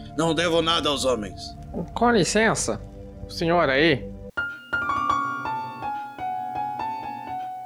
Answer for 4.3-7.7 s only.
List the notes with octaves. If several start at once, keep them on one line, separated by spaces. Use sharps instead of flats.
F6
F6
D6
C#6
D6
C#6
A5
G#5
F#5
G#5
A5
G#5
F#5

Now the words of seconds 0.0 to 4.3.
Não devo nada aos homens. Com licença, senhor aí.